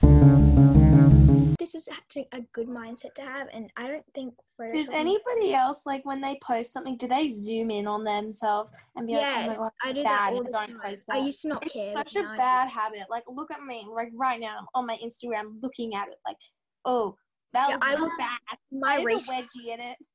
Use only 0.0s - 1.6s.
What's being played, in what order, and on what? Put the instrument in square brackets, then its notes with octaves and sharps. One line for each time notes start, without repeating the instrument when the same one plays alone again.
[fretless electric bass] C#2 D3
C#3
C#2
C#3
C#2 D#3
C#3
C#2
C#3